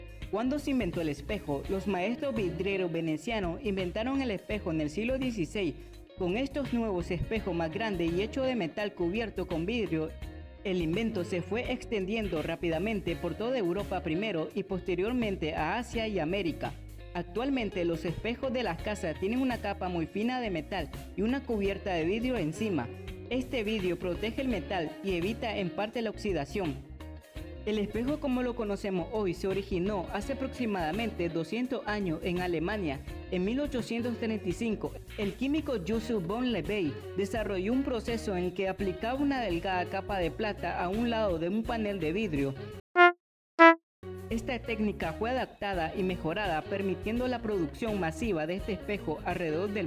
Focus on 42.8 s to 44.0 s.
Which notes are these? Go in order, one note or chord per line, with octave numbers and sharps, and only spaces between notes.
F4
E4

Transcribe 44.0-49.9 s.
Esta técnica fue adaptada y mejorada permitiendo la producción masiva de este espejo alrededor del